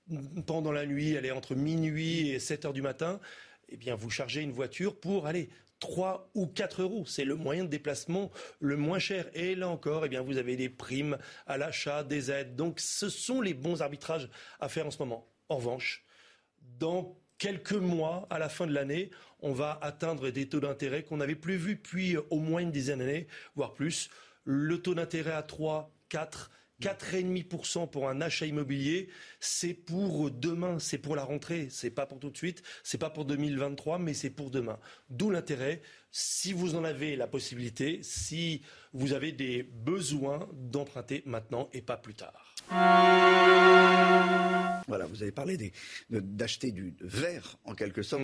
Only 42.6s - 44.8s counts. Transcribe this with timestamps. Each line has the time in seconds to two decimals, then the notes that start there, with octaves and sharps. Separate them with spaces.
42.71 F#3 F4 F#4 F5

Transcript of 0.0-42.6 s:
pendant la nuit. Elle est entre minuit et 7 heures du matin eh bien, vous chargez une voiture pour aller 3 ou 4 euros. C'est le moyen de déplacement le moins cher. Et là encore, eh bien, vous avez des primes à l'achat, des aides. Donc ce sont les bons arbitrages à faire en ce moment. En revanche, dans quelques mois, à la fin de l'année, on va atteindre des taux d'intérêt qu'on n'avait plus vus depuis au moins une dizaine d'années, voire plus. Le taux d'intérêt à 3, 4, 4,5% pour un achat immobilier, c'est pour demain, c'est pour la rentrée, c'est pas pour tout de suite, c'est pas pour 2023, mais c'est pour demain. D'où l'intérêt, si vous en avez la possibilité, si vous avez des besoins d'emprunter maintenant et pas plus tard.